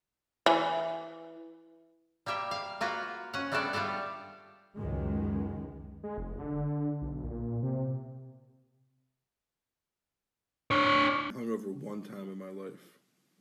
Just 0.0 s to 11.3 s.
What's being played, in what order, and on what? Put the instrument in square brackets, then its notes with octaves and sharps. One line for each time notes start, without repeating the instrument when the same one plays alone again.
[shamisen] E3
[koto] G3 A#3 G4 E5 G5
F5
A#3 F4 F#4 B4
C#4 F#5
G3 A3 B3 D4 A4 D5
G3 F4 G4 A4 F5
[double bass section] C#2 F#2 D#3 G#3
[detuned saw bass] G#3
F1
D3
B1
A#2
C3
[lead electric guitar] D4 C#5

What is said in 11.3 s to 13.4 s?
hungover one time in my life.